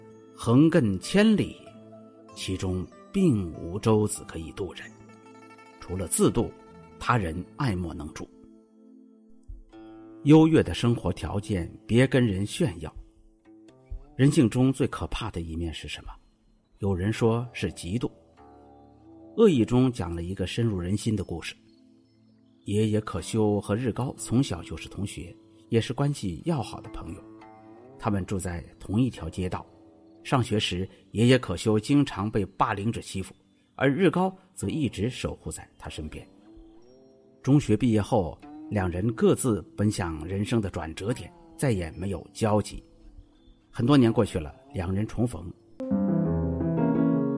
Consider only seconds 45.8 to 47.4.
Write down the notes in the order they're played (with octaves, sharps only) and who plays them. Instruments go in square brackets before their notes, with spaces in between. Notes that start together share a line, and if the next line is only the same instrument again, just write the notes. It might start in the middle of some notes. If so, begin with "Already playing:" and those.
Already playing: [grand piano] C4
G2
E3
E2
C3
E3
C3 A#3 C#4
E3 A#3 C#4
C#3